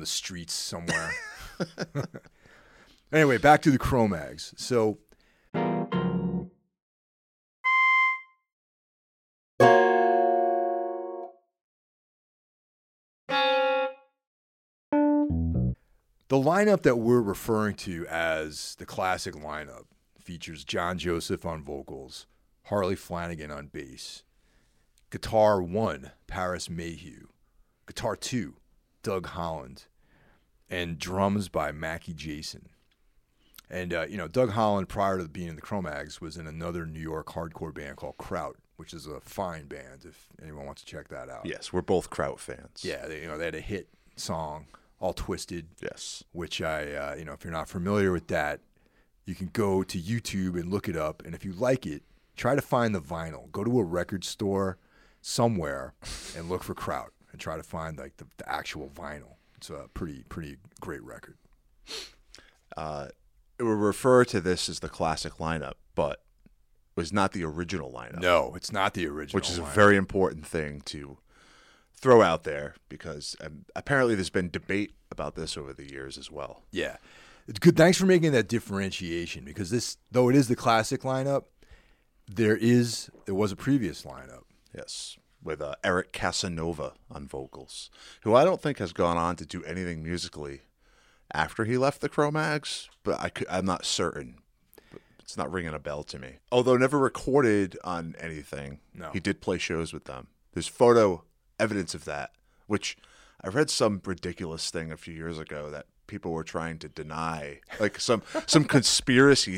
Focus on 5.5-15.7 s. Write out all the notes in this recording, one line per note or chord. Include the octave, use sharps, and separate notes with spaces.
E3 G3 B3 F4 G#4 A#4
C#2 F3 F#3 A#4 C6
C6
A#3 F4 F#4 C#5
C4 C#4
D4
E2
B1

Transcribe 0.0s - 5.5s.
the streets somewhere. anyway, back to the Cro-Mags. So,